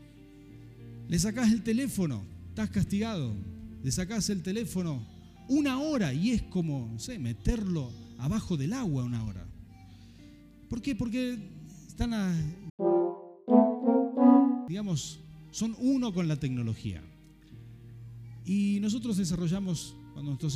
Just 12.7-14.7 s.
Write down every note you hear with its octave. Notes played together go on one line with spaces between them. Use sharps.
F3 G3
A3 B3
A#3 C4
B3 C#4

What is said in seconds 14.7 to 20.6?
digamos, son uno con la tecnología. Y nosotros desarrollamos, cuando nuestros